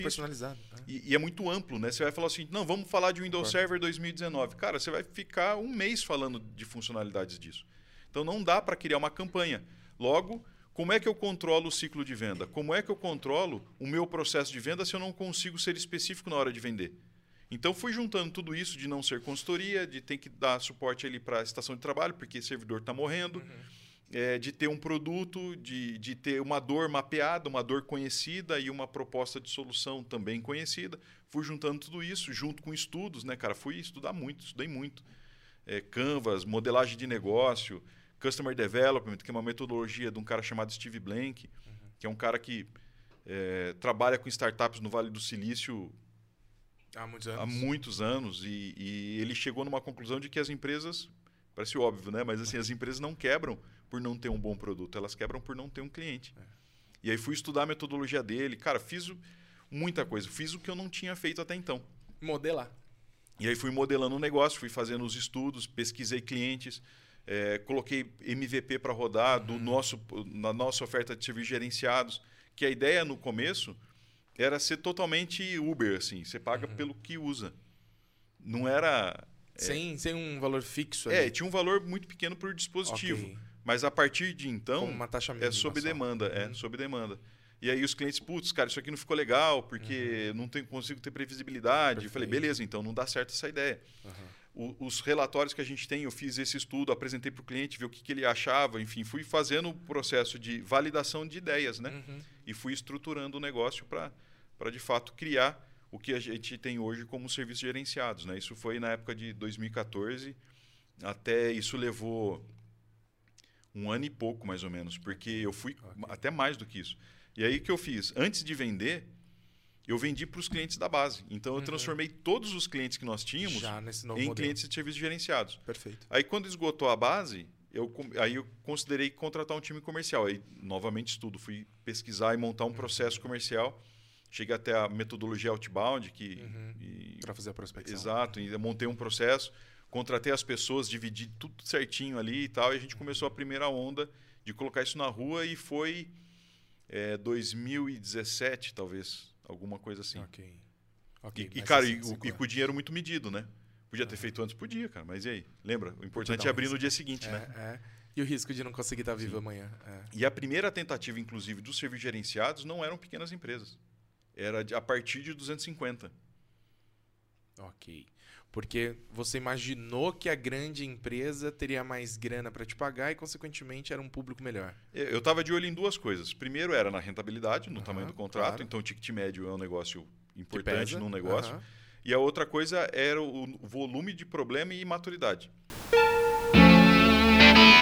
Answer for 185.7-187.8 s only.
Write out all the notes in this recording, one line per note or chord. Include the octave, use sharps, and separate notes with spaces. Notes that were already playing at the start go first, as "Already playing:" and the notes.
A#4 A5
D2 F3 A3 C#4
G3 D4
D3 B3 E4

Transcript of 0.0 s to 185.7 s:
personalizado. né? E, e é muito amplo, né? Você vai falar assim, não, vamos falar de Windows Claro. Server 2019. Cara, você vai ficar um mês falando de funcionalidades disso. Então não dá para criar uma campanha. Logo, como é que eu controlo o ciclo de venda? Como é que eu controlo o meu processo de venda se eu não consigo ser específico na hora de vender? Então fui juntando tudo isso de não ser consultoria, de ter que dar suporte ali para a estação de trabalho, porque servidor está morrendo, é, de ter um produto, de, de ter uma dor mapeada, uma dor conhecida e uma proposta de solução também conhecida. Fui juntando tudo isso, junto com estudos, né, cara? Fui estudar muito, estudei muito. É, Canvas, modelagem de negócio, Customer Development, que é uma metodologia de um cara chamado Steve Blank, que é um cara que é, trabalha com startups no Vale do Silício Há muitos anos. há muitos anos e, e ele chegou numa conclusão de que as empresas parece óbvio né mas assim as empresas não quebram por não ter um bom produto elas quebram por não ter um cliente. E aí fui estudar a metodologia dele. Cara fiz muita coisa fiz o que eu não tinha feito até então. Modelar. e aí fui modelando o negócio fui fazendo os estudos pesquisei clientes eh, coloquei MVP para rodar do nosso na nossa oferta de serviços gerenciados que a ideia no começo era ser totalmente Uber assim você paga pelo que usa não era Sem, sem um valor fixo é, ali. tinha um valor muito pequeno por dispositivo. Ok. Mas a partir de então, é sob demanda, é Uhum. sob demanda. E aí os clientes, putz, cara, isso aqui não ficou legal, Uhum. porque não tem, consigo ter previsibilidade. Eu falei, beleza, então não dá certo essa ideia. Aham. O- os relatórios que a gente tem, eu fiz esse estudo, apresentei para o cliente, ver o que, que ele achava, enfim, fui fazendo o processo de validação de ideias, né? Uhum. E fui estruturando o negócio para, de fato, criar o que a gente tem hoje como serviços gerenciados. Né? Isso foi na época de 2014, até isso levou um ano e pouco, mais ou menos, porque eu fui Ok. até mais do que isso. E aí o que eu fiz? Antes de vender, eu vendi para os clientes da base. Então eu transformei todos os clientes que nós tínhamos Uhum. Em modelo. clientes de serviços gerenciados. Perfeito. Aí quando esgotou a base, eu, aí eu considerei contratar um time comercial. Aí novamente estudo, fui pesquisar e montar um processo comercial. Cheguei até a metodologia outbound, que Uhum. e- Para fazer a prospecção. exato, e montei um processo, contratei as pessoas, dividi tudo certinho ali e tal, e a gente começou a primeira onda de colocar isso na rua e foi é, 2017, talvez, alguma coisa assim. Ok. E, Ok, e, mas cara, assim, e, o- cinco e anos. com o dinheiro muito medido, né? Podia ter feito antes, podia, cara. Mas e aí? Lembra? O importante é abrir no risco. dia seguinte, É, né? é. E o risco de não conseguir estar vivo amanhã. É. E a primeira tentativa, inclusive, dos serviços gerenciados não eram pequenas empresas. Era a partir de 250. Ok. Porque você imaginou que a grande empresa teria mais grana para te pagar e, consequentemente, era um público melhor. Eu estava de olho em duas coisas. Primeiro era na rentabilidade, no Aham, tamanho do contrato. claro. Então, o ticket médio é um negócio importante num negócio. Aham. E a outra coisa era o volume de problema e maturidade.